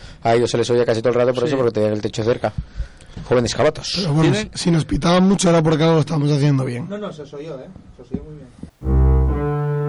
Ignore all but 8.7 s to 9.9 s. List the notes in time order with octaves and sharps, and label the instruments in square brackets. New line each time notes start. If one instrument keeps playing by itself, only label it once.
[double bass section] C2
D3